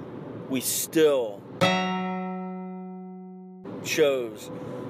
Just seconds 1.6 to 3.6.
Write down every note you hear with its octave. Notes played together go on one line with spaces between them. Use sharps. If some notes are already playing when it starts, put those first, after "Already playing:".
F#3 E5 A#5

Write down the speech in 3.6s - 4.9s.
chose